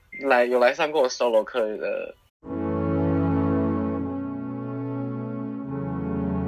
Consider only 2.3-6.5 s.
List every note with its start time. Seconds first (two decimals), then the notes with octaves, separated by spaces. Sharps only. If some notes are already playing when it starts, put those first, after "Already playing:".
2.44 F#2 E3 A3 C#4
4.06 B2 A3 C#4
5.65 E2 C#3 F#3 A3 C#4